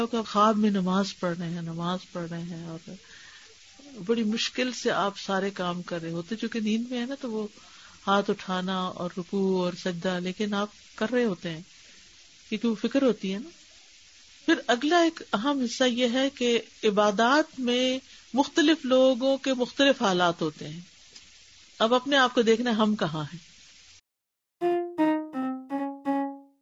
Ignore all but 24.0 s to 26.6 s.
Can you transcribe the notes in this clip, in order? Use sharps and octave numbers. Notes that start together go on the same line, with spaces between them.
F4
D#4
C4
C#4
C#4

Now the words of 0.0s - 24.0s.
کہ خواب میں نماز پڑھ رہے ہیں، نماز پڑھ رہے ہیں اور بڑی مشکل سے آپ سارے کام کر رہے ہوتے، چونکہ نیند میں ہے نا تو وہ ہاتھ اٹھانا اور رکو اور سجدہ، لیکن آپ کر رہے ہوتے ہیں، کیونکہ وہ فکر ہوتی ہے نا۔ پھر اگلا ایک اہم حصہ یہ ہے کہ عبادات میں مختلف لوگوں کے مختلف حالات ہوتے ہیں۔ اب اپنے آپ کو دیکھنا ہم کہاں ہیں۔